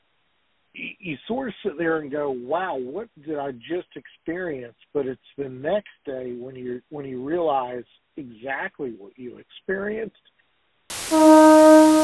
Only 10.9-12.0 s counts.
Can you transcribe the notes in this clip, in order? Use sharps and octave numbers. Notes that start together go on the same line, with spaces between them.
D#4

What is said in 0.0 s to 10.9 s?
you sort of sit there and go, "Wow, what did I just experience?" But it's the next day when you when you realize exactly what you experienced,